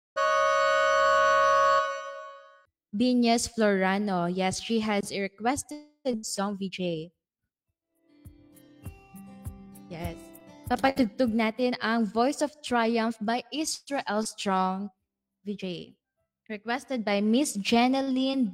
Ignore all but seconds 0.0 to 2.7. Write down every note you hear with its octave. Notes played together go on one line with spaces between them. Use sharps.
C#5 D#5 F#6